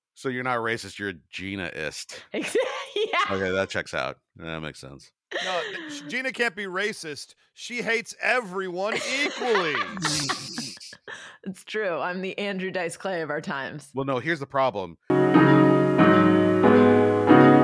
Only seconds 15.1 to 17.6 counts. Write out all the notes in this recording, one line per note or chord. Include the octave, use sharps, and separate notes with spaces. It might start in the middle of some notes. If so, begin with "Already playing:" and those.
Already playing: C#3 F#3 D#4 F#4
C#3 F#3 D#4
G#2 F#3 D#4
G#2 G#3 B3
C#3 B3 D#4 F#4